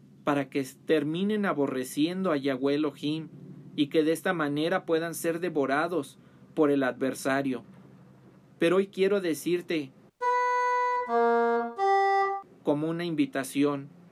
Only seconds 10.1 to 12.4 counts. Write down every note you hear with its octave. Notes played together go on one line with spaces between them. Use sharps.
B4
A#3
G4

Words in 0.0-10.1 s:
Para que terminen aborreciendo a Yahweh Elohim y que de esta manera puedan ser devorados por el adversario. Pero hoy quiero decirte,